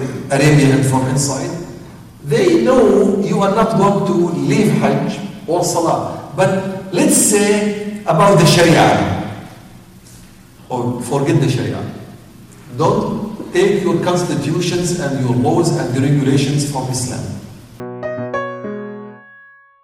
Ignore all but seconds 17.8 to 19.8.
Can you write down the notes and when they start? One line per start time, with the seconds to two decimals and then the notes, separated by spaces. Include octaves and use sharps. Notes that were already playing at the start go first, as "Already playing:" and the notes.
Already playing: B2 F#3
18.03 D#5
18.17 B2
18.34 C#5
18.64 G#3